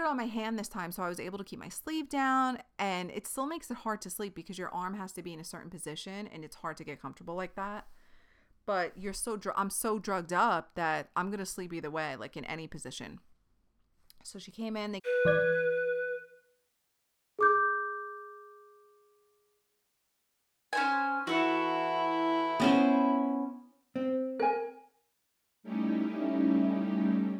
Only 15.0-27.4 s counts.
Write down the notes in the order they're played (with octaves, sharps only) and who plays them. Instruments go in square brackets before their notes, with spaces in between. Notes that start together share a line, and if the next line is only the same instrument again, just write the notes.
[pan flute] B4
[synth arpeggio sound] E3 D5 G#6
[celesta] G#4 D6 G6
[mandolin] C#4 C5 G#5
[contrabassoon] E3 [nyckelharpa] E4 [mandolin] F#4 A4
[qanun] B3 C#4 C5
[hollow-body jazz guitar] C4
[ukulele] A#4 G#5
[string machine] G3 A3 C#4 D#4 E4 G4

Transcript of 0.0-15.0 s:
on my hand this time, so I was able to keep my sleeve down. And it still makes it hard to sleep because your arm has to be in a certain position, and it's hard to get comfortable like that. But you're so dr- I'm so drugged up that I'm gonna sleep either way, like in any position. So she came in, they